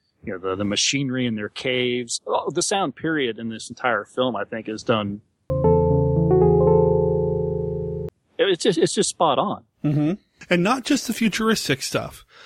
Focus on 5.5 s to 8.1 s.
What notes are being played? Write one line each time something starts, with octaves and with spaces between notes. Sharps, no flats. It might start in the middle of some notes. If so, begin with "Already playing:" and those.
Already playing: E2 C#3 E3 C5
E2 A4
C#3
E3
F#4
E2 G#4
C5
E2 A4